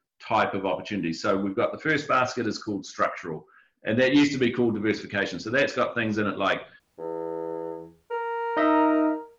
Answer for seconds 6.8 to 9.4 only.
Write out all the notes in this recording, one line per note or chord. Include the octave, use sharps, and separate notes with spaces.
E2
A#4
D#4 D#5 E5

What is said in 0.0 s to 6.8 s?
type of opportunities. So we've got the first basket is called structural, and that used to be called diversification. So that's got things in it like